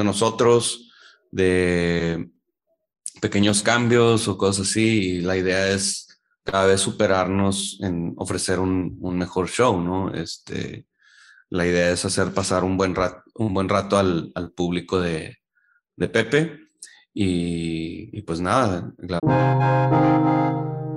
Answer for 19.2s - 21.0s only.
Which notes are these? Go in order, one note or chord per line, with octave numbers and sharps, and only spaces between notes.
D#3
C3 D#4 C5 F5 G#5
D#4 C5 F5 G#5
D#3 C4 D#4 G#4 F5
C4 D#4 G#4 F5